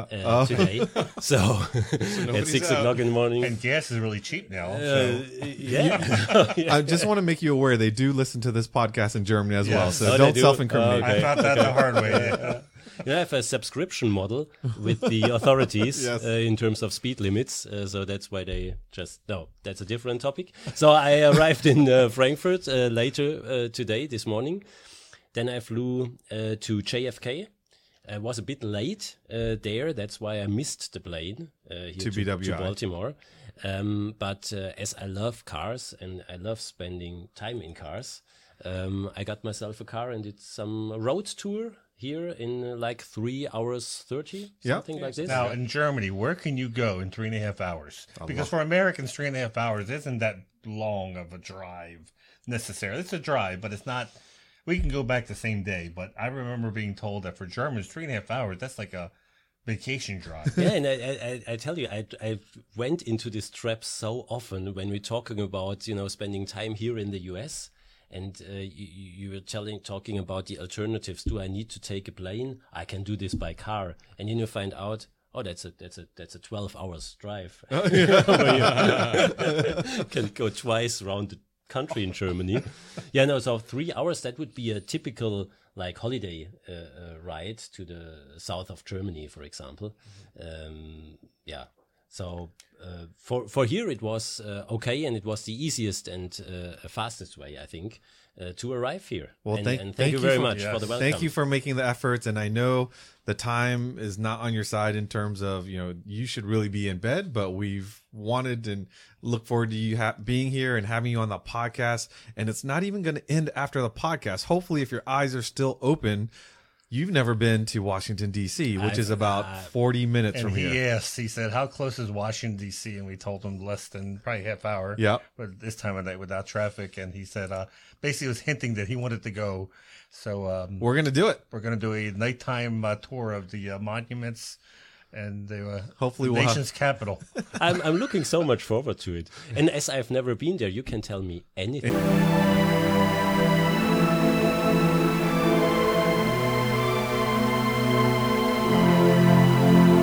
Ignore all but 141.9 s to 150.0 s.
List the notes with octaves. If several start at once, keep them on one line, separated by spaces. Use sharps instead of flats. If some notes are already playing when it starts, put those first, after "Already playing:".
Already playing: G2 E3 G3
A5
B5
F2 E3 A3 E6
E6
D6
C6
B2 A3
D6
C6
F2 C3 F3 A3 B5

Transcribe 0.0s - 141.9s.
uh, Oh. today. So at nobody's six out. o'clock in the morning. and gas is really cheap now. uh, so yeah. I just want to make you aware they do listen to this podcast in Germany as well, so Oh, don't do? self-incriminate. Okay. I thought that the hard way. yeah. You have a subscription model with the authorities Yes. uh, in terms of speed limits. Uh, so that's why they just, no, that's a different topic. So I arrived in uh, Frankfurt uh, later uh, today, this morning. Then I flew uh, to JFK I was a bit late uh, there. That's why I missed the plane uh, here To to, BWI. Baltimore. Um, but uh, as I love cars and I love spending time in cars, um, I got myself a car and did some road tour here in uh, like three hours thirty, Yeah. something like this. Now in Germany, where can you go in three and a half hours? Because for Americans, three and a half hours isn't that long of a drive necessarily. It's a drive, but it's not. We can go back the same day, but I remember being told that for Germans, three and a half hours that's like a vacation drive. yeah, and I, I, I- I tell you, I, I went into this trap so often when we're talking about, you know, spending time here in the US. And uh, you, you were telling, talking about the alternatives. Do I need to take a plane? I can do this by car. And then you find out, oh, that's a that's a that's a twelve hours drive. Where you can go twice around the country in Germany. yeah, no. So three hours that would be a typical like holiday uh, uh, ride to the south of Germany, for example. Um, yeah. So uh, for for here it was uh, okay, and it was the easiest and uh, fastest way, I think, uh, to arrive here. Well, and, thank- and thank you you very for- much yes. for the welcome. Thank you for making the efforts, and I know the time is not on your side in terms of you know you should really be in bed, but we've wanted and look forward to you ha- being here and having you on the podcast. And it's not even going to end after the podcast. Hopefully, if your eyes are still open, you've never been to Washington D.C., which I've- is about uh, forty minutes And from he here. Yes, he said, "How close is Washington D.C.?" And we told him less than probably half hour. Yep. But this time of night without traffic, and he said, uh, basically was hinting that he wanted to go. So um, We're going to do it. we're going to do a nighttime uh, tour of the uh, monuments and they were Hopefully we'll have- nation's capital. I'm, I'm looking so much forward to it. And as I've never been there, you can tell me anything.